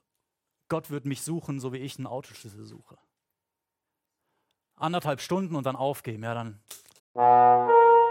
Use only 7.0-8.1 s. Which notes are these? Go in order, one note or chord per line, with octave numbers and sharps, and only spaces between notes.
B2
A#4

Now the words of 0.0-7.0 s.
Gott wird mich suchen, so wie ich einen Autoschlüssel suche. Anderthalb Stunden und dann aufgeben. Ja, dann